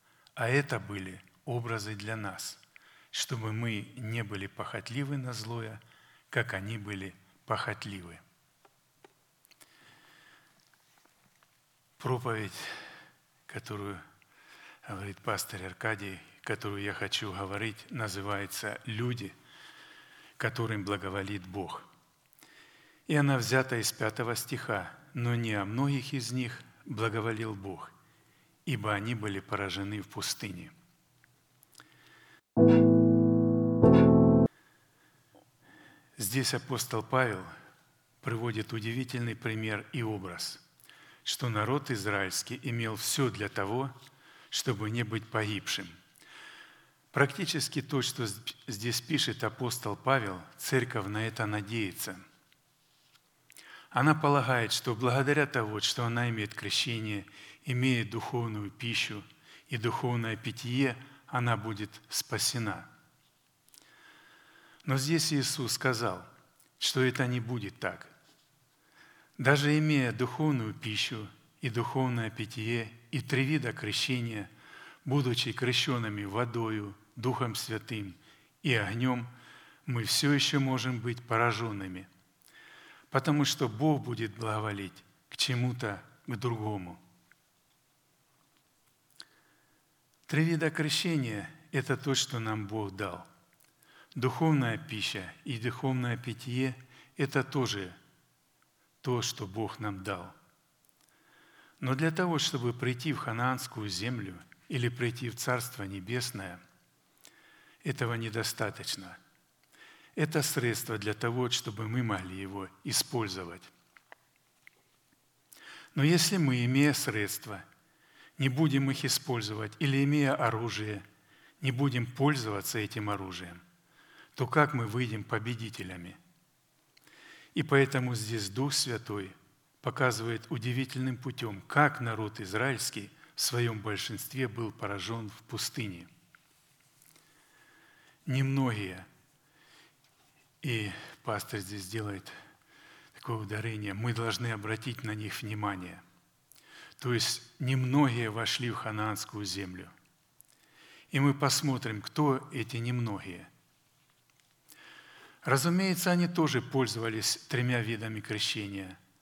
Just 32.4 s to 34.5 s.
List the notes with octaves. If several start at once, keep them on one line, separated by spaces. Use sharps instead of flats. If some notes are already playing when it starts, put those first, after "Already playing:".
A2 E3 B3
E2 B2 A3 C4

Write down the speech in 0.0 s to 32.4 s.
А это были образы для нас, чтобы мы не были похотливы на злое, как они были похотливы. Проповедь которую говорит пастор Аркадий, которую я хочу говорить, называется «Люди, которым благоволит Бог». И она взята из пятого стиха, но не о многих из них благоволил Бог, ибо они были поражены в пустыне.